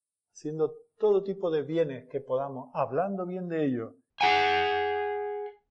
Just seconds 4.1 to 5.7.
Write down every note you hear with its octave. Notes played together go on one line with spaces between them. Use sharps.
G#4 F#5 G#5